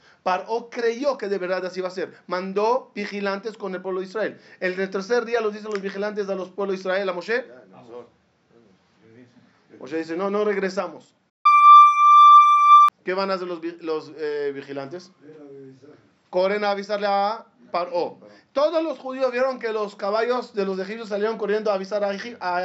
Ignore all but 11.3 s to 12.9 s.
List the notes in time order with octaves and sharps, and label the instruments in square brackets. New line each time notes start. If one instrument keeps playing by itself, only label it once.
[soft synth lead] D6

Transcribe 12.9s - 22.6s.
¿Qué van a hacer los, los eh, vigilantes? Corren a avisarle a Paró. Todos los judíos vieron que los caballos de los egipcios salieron corriendo a avisar a,